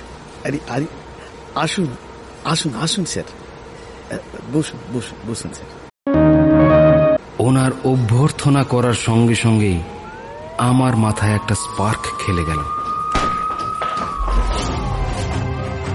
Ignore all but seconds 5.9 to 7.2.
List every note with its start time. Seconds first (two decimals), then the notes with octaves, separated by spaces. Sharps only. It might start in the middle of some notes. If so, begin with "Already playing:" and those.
6.07 C#4
6.14 D#2 D#4
6.33 C#3
6.51 D#2
6.59 C#5
6.70 D#2 D#5
6.89 C#3